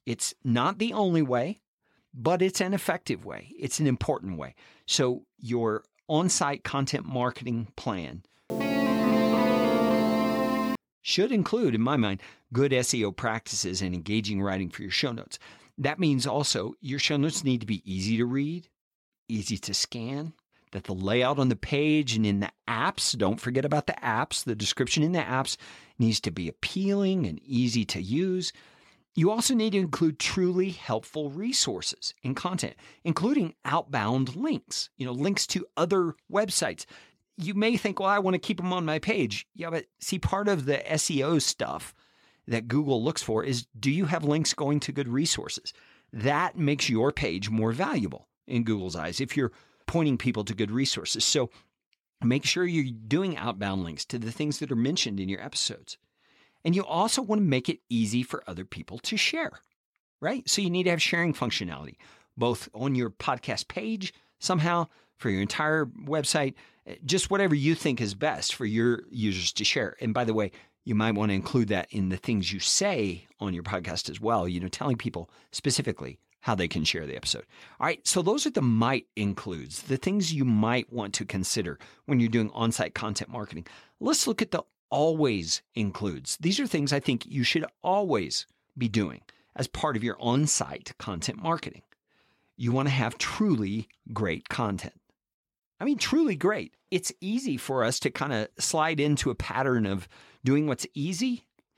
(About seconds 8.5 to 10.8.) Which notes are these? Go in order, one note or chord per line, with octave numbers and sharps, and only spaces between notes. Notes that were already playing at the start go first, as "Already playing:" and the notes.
Already playing: D2 C3 F3 A3
C#4
C4
B3
C4
A#3
B3
A#3
C4